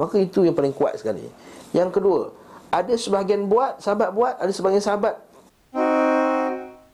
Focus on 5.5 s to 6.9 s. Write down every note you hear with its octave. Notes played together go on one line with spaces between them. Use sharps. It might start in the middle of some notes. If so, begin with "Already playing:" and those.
C4 D#4 F#4